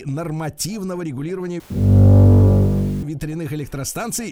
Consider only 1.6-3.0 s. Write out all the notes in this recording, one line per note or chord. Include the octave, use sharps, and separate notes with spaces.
G1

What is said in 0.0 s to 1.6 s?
нормативного регулирования